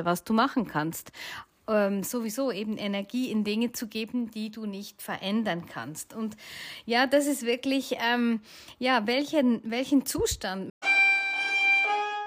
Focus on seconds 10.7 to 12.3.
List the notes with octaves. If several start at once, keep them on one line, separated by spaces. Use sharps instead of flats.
G5
G5
G#4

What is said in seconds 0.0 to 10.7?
was du machen kannst ähm, sowieso eben Energie in Dinge zu geben, die du nicht verändern kannst. Und ja, das ist wirklich, ähm, ja, welchen, welchen Zustand